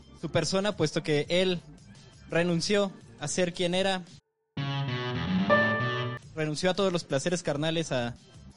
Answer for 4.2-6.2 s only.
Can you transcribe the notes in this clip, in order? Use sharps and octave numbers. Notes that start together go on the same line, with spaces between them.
C#3
B2
E2
F#2
G2
A2 D5
B2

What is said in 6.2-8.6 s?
renunció a todos los placeres carnales, a,